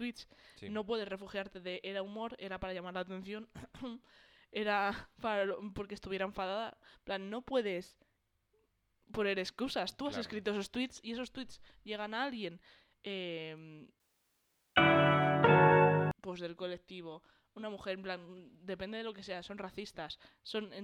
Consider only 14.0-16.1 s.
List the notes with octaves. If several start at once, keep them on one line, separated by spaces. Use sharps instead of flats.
F#2 D3 E4 D5 E5 F#5
G#2 D#3 F#4 A#4 C#5 A5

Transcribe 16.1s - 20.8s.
pues del colectivo. Una mujer, en plan, depende de lo que sea, son racistas, son